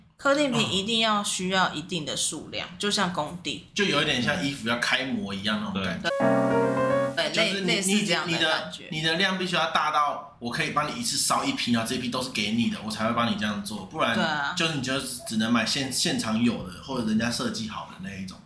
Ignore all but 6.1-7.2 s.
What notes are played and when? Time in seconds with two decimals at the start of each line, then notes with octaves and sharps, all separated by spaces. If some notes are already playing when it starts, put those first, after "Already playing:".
Already playing: C#5
6.20 C3 G3 A#3 C#4
6.51 A#4
6.63 C5
6.77 C5
6.90 C#5